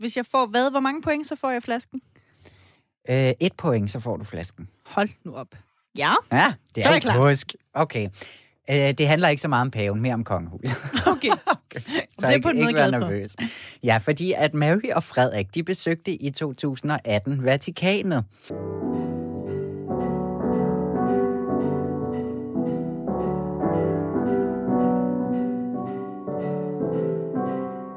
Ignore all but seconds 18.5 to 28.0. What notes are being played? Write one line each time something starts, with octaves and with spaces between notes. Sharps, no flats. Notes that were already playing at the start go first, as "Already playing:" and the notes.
Already playing: G2 E3 A3 D4
F#2 E3 B3 E4
G2 D3 G3
D2 D3 F#3 B3 F#4
E2 D3 F#3 A3
C3 G3 B3 F#4
F#2 D3 G3 B3 F#4
B2 A3 D4 F#4
C2 C3 E3 B3 E4
D2 D3 F#3
G2 E3 A3 D4 F#4
C2 C3 G3 B3 E4
B2 F#3 B3 D4
B2 G3 B3
C3 G3 D4 F#4
D3 F#3 A3 D4
C3 E3 A3 C4
C3 G3 C4 F#4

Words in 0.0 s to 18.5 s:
Hvis jeg får hvad? Hvor mange point, så får jeg flasken? Øh, et point, så får du flasken. Hold nu op. Ja. Ja, det Så er, er jo jeg klar. påsk. Okay. Øh, det handler ikke så meget om paven, mere om kongehuset. Okay. okay. Så det er ikke, på måde ikke vær glad for. nervøs. Ja, fordi at Mary og Frederik, de besøgte i 2018 Vatikanet.